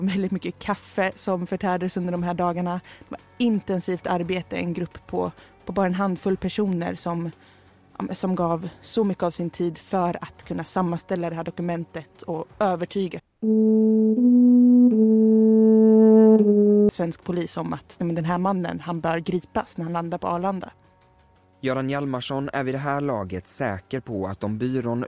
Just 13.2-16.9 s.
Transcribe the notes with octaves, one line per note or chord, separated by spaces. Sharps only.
A3
B3
A3
G#3